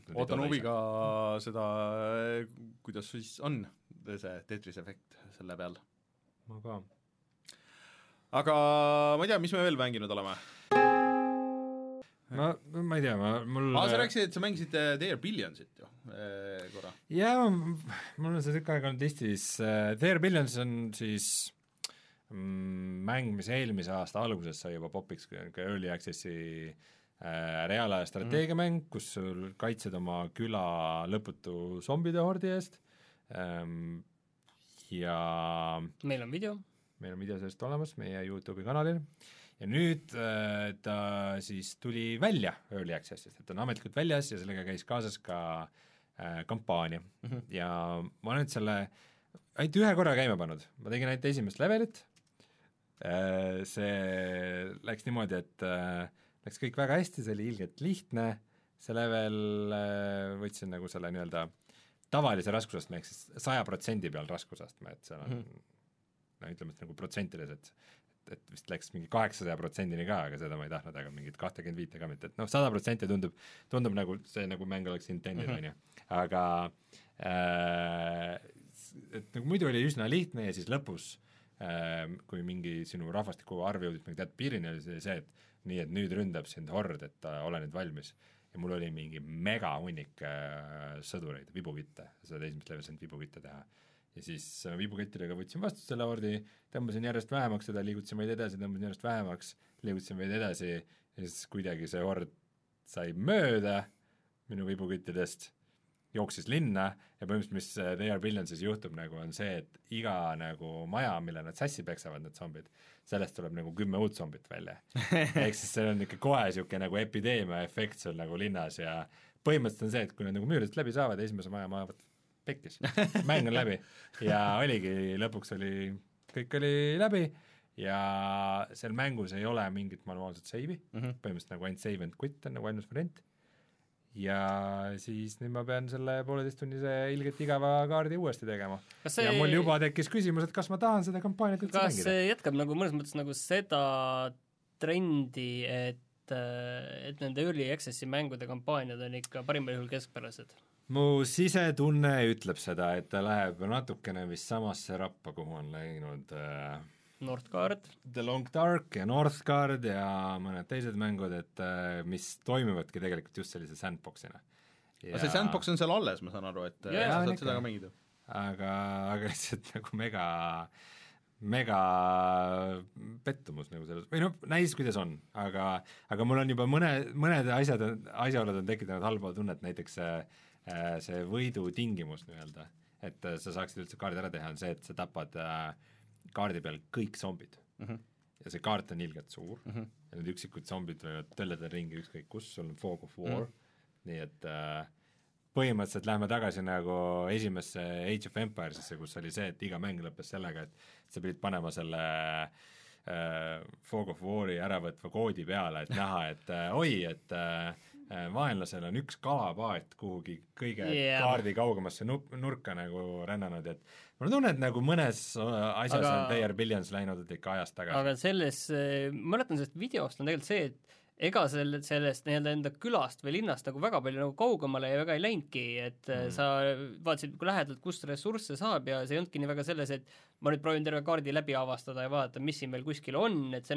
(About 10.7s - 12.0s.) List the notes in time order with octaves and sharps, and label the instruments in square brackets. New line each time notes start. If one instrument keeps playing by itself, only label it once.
[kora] C4 G#4